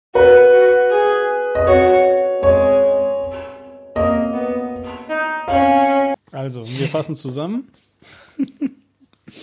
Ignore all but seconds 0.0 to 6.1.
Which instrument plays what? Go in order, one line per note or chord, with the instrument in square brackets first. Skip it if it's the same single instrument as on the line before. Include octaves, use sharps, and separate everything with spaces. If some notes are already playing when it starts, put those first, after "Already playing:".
[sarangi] F#4 [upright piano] B4
[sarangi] F#4
G#4
[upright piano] D#5
[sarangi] F#4 [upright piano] C#5
[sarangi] G#3 [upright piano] C#5
[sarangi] A#3 [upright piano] D#5
[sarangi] B3
D#4
[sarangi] C#4 [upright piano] F5